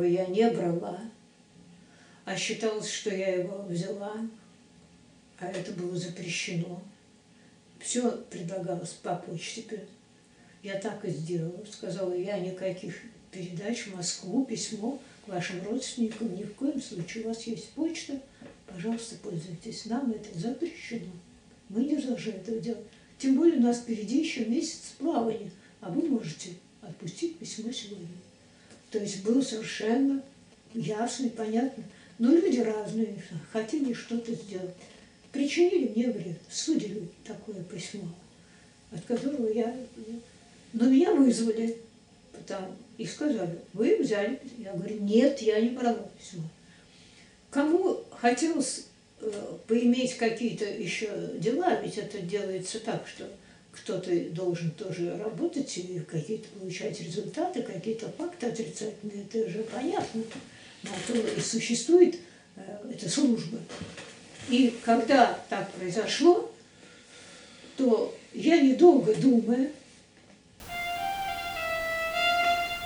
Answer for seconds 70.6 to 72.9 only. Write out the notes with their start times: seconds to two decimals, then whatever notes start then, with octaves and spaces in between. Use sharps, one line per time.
70.70 F5
71.00 G5
71.28 F5
71.56 E5
72.14 F5
72.43 F5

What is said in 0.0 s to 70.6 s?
я не брала, а считалось, что я его взяла, а это было запрещено. Все предлагалось по почте. Я так и сделала. Сказала, я никаких передач в Москву, письмо вашим родственникам, ни в коем случае. У вас есть почта, пожалуйста, пользуйтесь. Нам это запрещено. Мы не должны этого делать. Тем более у нас впереди еще месяц плавания, а вы можете отпустить письмо сегодня. То есть было совершенно ясно и понятно. Но люди разные, хотели что-то сделать. Причинили мне вред, судили такое письмо, от которого я... Но меня вызвали, потому, и сказали, вы взяли. Я говорю, нет, я не брала письмо. Кому хотелось э, поиметь какие-то еще дела, ведь это делается так, что кто-то должен тоже работать и какие-то получать результаты, какие-то факты отрицательные, это же понятно. На то и существует э, эта служба. И когда так произошло, то я, недолго думая,